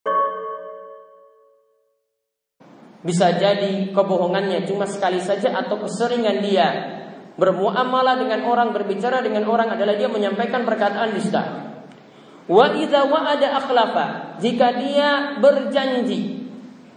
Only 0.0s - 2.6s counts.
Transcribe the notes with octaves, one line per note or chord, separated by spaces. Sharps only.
A4 C#5 D#5 C#6